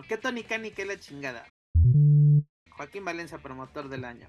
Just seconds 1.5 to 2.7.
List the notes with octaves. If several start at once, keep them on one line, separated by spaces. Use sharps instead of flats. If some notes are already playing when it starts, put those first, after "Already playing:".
E2
B2
D3